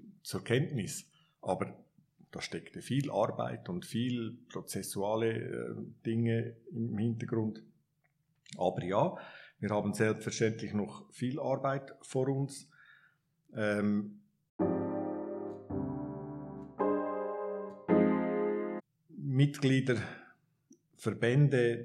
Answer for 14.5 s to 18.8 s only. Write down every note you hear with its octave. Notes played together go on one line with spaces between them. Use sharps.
G#2 F3 C4 G4 D5
D2 C3 G3
G3 D4 G#4 C5 D#5
F3 G#3 C4 D#4